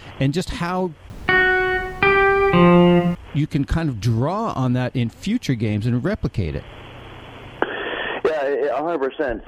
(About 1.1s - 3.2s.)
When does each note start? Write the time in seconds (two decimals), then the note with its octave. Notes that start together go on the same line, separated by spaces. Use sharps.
1.29 F#4
2.03 G4
2.53 F3